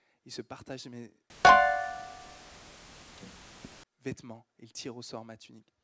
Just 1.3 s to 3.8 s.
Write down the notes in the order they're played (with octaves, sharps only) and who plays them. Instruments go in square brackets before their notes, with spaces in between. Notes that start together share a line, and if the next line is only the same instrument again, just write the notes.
[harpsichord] C#5 G#5 C6 [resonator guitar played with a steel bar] D5 F5 [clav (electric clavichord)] F#5